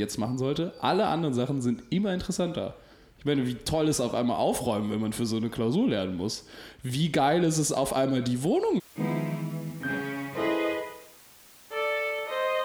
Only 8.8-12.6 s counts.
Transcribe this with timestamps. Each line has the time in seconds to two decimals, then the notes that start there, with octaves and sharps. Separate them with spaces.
8.98 D#3 F3 G#3 B3 D#4 E4
9.31 E3
9.83 C#3 C#4 G6
10.35 E4 G#4 A4 B4 C5 D#5
11.72 A4 D5
12.27 C5 D#5